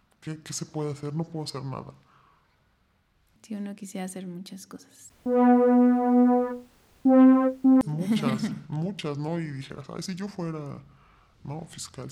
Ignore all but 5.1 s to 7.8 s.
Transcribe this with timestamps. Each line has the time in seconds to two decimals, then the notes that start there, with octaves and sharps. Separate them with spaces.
5.26 B3
7.05 C4
7.64 C4